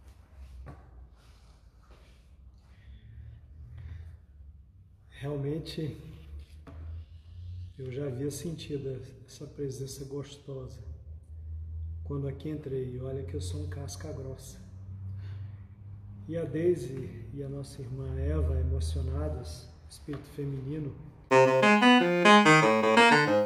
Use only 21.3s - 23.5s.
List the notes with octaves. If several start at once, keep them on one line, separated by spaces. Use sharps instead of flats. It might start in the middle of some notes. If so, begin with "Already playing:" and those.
C3
C3
G#3
B3
F3
G#3
D#3
A2
A2
A#3
D3
G#2